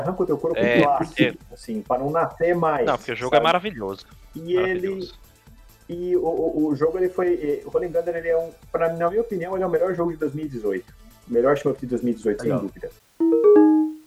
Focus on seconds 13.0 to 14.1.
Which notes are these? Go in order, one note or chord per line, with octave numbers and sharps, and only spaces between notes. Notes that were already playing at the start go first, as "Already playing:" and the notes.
E4
A#4
G#4
D#4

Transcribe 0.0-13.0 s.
arranca o teu couro com É, plástico, assim, pra não nascer mais. não, porque o jogo sabe? é maravilhoso. E ele, maravilhoso. E o, o, o jogo, ele foi. O Rolling Gunner, ele é um. Pra, na minha opinião, ele é o melhor jogo de 2018. O melhor jogo de 2018, Legal. sem dúvida.